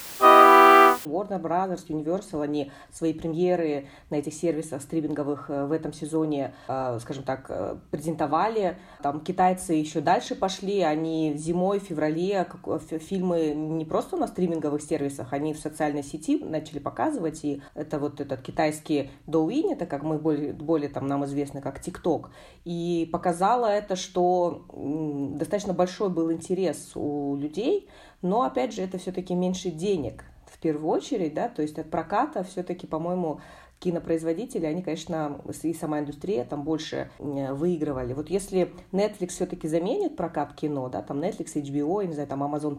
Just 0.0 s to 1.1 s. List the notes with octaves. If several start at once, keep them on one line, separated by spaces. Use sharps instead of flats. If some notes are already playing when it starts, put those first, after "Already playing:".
B3 E4 G4 D#5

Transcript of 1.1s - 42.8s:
Warner Brothers, Universal, они свои премьеры на этих сервисах стриминговых э, в этом сезоне, э, скажем так, э, презентовали. Там китайцы еще дальше пошли, они зимой, в феврале фильмы не просто на стриминговых сервисах, они в социальной сети начали показывать, и это вот этот китайский Douyin, это как мы более, более там нам известно как TikTok, и показало это, что достаточно большой был интерес у людей, но, опять же, это все-таки меньше денег в первую очередь, да, то есть от проката все-таки, по-моему, кинопроизводители, они, конечно, и сама индустрия там больше выигрывали. Вот если Netflix все-таки заменит прокат кино, да, там Netflix, HBO, не знаю, там Amazon